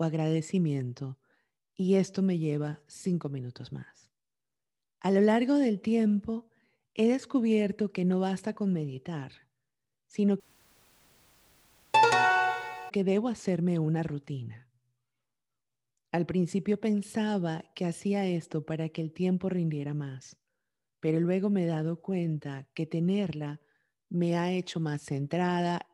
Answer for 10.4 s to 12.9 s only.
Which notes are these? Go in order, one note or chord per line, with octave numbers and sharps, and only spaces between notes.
A5
A#4
F#4